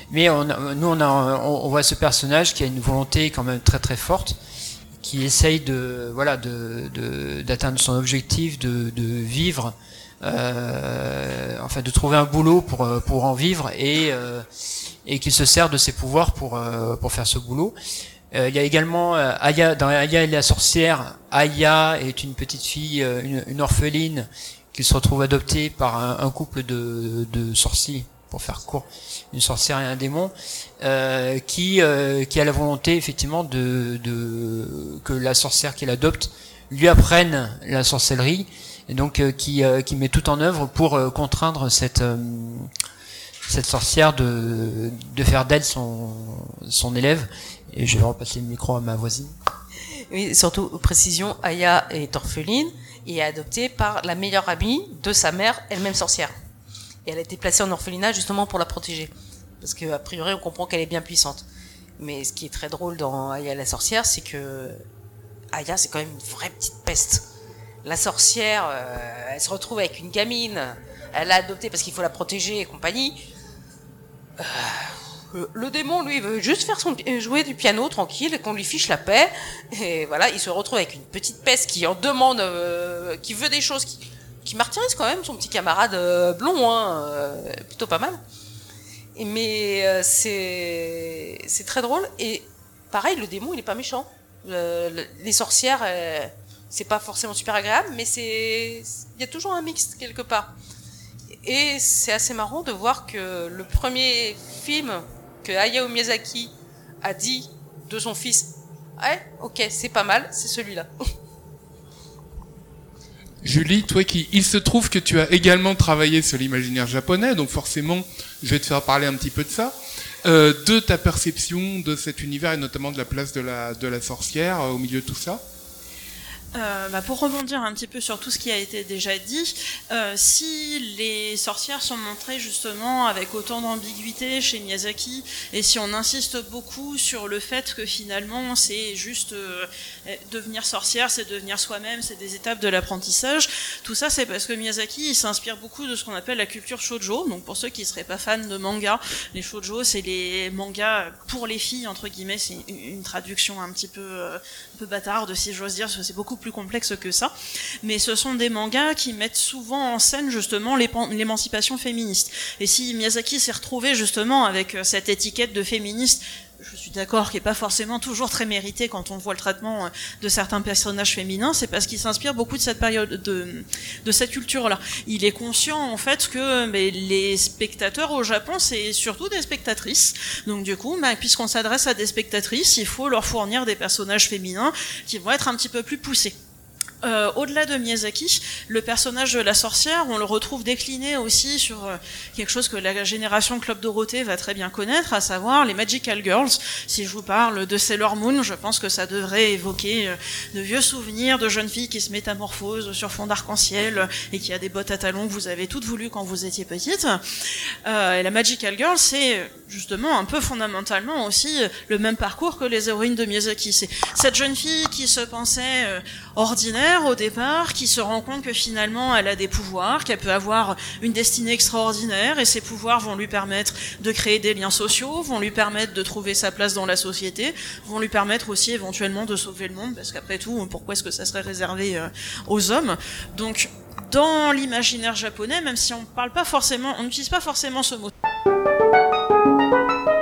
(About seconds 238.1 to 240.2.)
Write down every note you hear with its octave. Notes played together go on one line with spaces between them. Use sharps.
A5
G4
D5
A4
F#5
D#6
G#4
C#4
A#5
B4
E6
D#5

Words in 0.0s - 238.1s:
Mais on, nous on a on, on voit ce personnage qui a une volonté quand même très très forte qui essaye de voilà de d'atteindre son objectif de, de vivre euh, enfin de trouver un boulot pour pour en vivre et euh, et qui se sert de ses pouvoirs pour euh, pour faire ce boulot. Euh, il y a également euh, Aya dans Aya et la sorcière Aya est une petite fille une, une orpheline qui se retrouve adoptée par un, un couple de, de sorciers pour faire court, une sorcière et un démon, euh, qui euh, qui a la volonté effectivement de, de que la sorcière qu'il adopte lui apprenne la sorcellerie, et donc euh, qui euh, qui met tout en œuvre pour euh, contraindre cette cette sorcière de de faire d'elle son son élève. Et je vais repasser le micro à ma voisine. Oui, surtout précision, Aya est orpheline et est adoptée par la meilleure amie de sa mère, elle-même sorcière. Et elle a été placée en orphelinat justement pour la protéger. Parce que priori on comprend qu'elle est bien puissante. Mais ce qui est très drôle dans Aya la sorcière, c'est que Aya c'est quand même une vraie petite peste. La sorcière, euh, elle se retrouve avec une gamine, elle l'a adoptée parce qu'il faut la protéger et compagnie. Euh, le, le, démon lui veut juste faire son jouer du piano tranquille qu'on lui fiche la paix. Et voilà, il se retrouve avec une petite peste qui en demande, euh, qui veut des choses qui quand même son petit camarade euh, blond, hein, euh, plutôt pas mal. Mais euh, c'est très drôle et pareil, le démon il est pas méchant. Le, le, les sorcières, c'est pas forcément super agréable, mais il y a toujours un mix quelque part. Et c'est assez marrant de voir que le premier film que Hayao Miyazaki a dit de son fils, ouais, ok, c'est pas mal, c'est celui-là. Julie, toi qui, il se trouve que tu as également travaillé sur l'imaginaire japonais, donc forcément, je vais te faire parler un petit peu de ça, euh, de ta perception de cet univers et notamment de la place de la, de la sorcière euh, au milieu de tout ça. Euh, bah pour rebondir un petit peu sur tout ce qui a été déjà dit, euh, si les sorcières sont montrées justement avec autant d'ambiguïté chez Miyazaki, et si on insiste beaucoup sur le fait que finalement c'est juste euh, devenir sorcière, c'est devenir soi-même, c'est des étapes de l'apprentissage, tout ça c'est parce que Miyazaki s'inspire beaucoup de ce qu'on appelle la culture shoujo. Donc pour ceux qui seraient pas fans de manga, les shoujo c'est les mangas pour les filles entre guillemets, c'est une, une, traduction un petit peu euh, peu bâtarde si j'ose dire, parce que c'est beaucoup plus complexe que ça. Mais ce sont des mangas qui mettent souvent en scène justement l'émancipation féministe. Et si Miyazaki s'est retrouvé justement avec euh, cette étiquette de féministe je suis d'accord, qui n'est pas forcément toujours très mérité quand on voit le traitement euh, de certains personnages féminins, c'est parce qu'il s'inspire beaucoup de cette période, de, de cette culture-là. Il est conscient en fait que mais, les spectateurs au Japon, c'est surtout des spectatrices. Donc du coup, bah, puisqu'on s'adresse à des spectatrices, il faut leur fournir des personnages féminins qui vont être un petit peu plus poussés. Euh, Au-delà de Miyazaki, le personnage de la sorcière, on le retrouve décliné aussi sur euh, quelque chose que la génération Club Dorothée va très bien connaître, à savoir les Magical Girls. Si je vous parle de Sailor Moon, je pense que ça devrait évoquer euh, de vieux souvenirs de jeunes filles qui se métamorphosent sur fond d'arc-en-ciel et qui a des bottes à talons que vous avez toutes voulu quand vous étiez petite. Euh, et la Magical Girl, c'est justement un peu fondamentalement aussi le même parcours que les héroïnes de Miyazaki. C'est cette jeune fille qui se pensait ordinaire au départ, qui se rend compte que finalement elle a des pouvoirs, qu'elle peut avoir une destinée extraordinaire et ces pouvoirs vont lui permettre de créer des liens sociaux, vont lui permettre de trouver sa place dans la société, vont lui permettre aussi éventuellement de sauver le monde parce qu'après tout, pourquoi est-ce que ça serait réservé aux hommes? Donc dans l'imaginaire japonais, même si on parle pas forcément, on n'utilise pas forcément ce mot